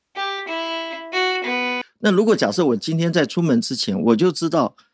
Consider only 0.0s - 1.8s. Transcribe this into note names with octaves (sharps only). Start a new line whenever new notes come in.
G4
E4
F#4
B3